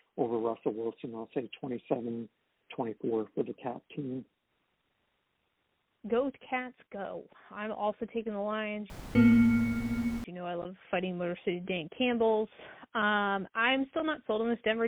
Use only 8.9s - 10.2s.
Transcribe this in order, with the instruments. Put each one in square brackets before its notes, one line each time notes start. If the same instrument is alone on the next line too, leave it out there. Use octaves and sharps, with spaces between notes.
[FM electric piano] A2 A#3 B3 F6 C#7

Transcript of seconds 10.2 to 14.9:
You know I love fighting Motor City Dan Campbell's. Um, I'm still not sold on this Denver